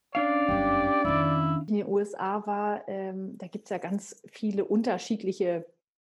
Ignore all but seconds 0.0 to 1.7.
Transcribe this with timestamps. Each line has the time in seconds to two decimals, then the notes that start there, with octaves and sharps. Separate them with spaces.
0.15 C#4 D4 D5 F5
0.49 G1 F#2 G4
1.05 F2 D#3 E4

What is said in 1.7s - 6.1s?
in den USA war, ähm, da gibt es ja ganz viele unterschiedliche,